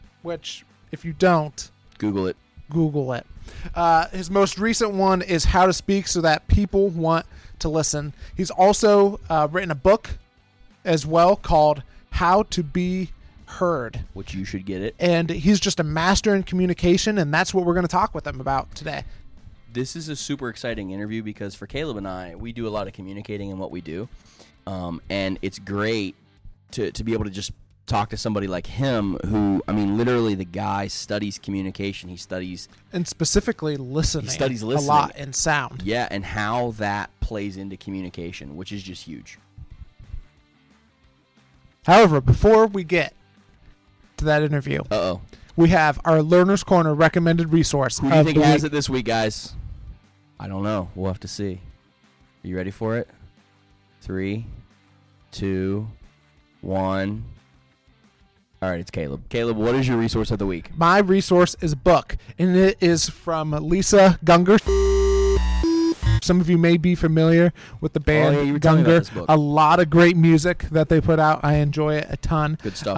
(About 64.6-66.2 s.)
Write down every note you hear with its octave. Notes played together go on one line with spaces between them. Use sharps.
B1 G4
A#1
E4
B1 A2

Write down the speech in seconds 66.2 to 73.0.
Some of you may be familiar with the band Oh, yeah, you were telling me about Gungor. A lot of great music that they put out. I enjoy it a ton. Good stuff.